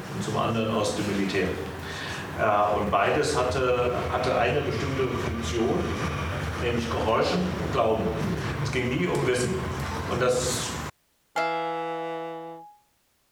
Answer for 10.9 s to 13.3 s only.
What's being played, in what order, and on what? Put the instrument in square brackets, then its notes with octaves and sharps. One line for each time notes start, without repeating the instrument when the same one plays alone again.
[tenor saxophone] E3 [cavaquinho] E5 F5 [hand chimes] G#5